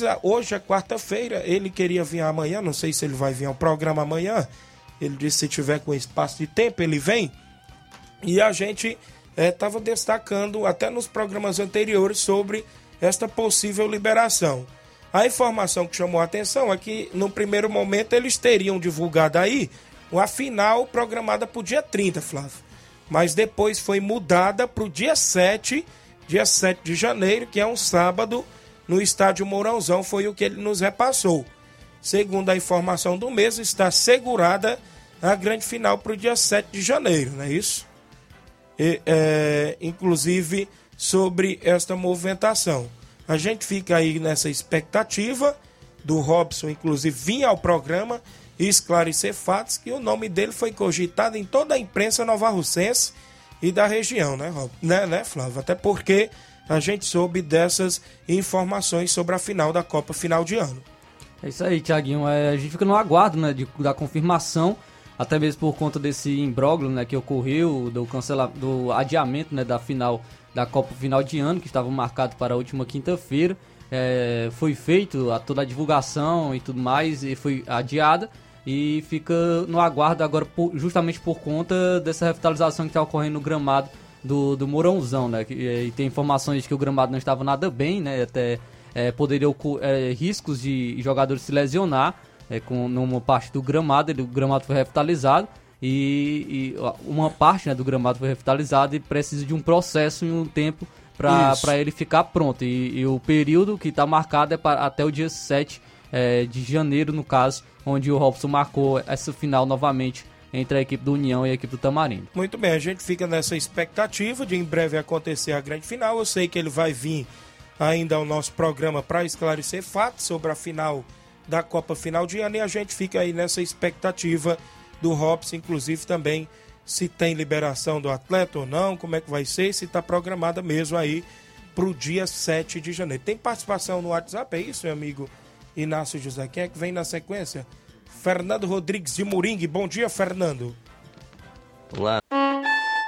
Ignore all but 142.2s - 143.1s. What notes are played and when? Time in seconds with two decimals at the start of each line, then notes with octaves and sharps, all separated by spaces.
142.32 C#4
142.64 A5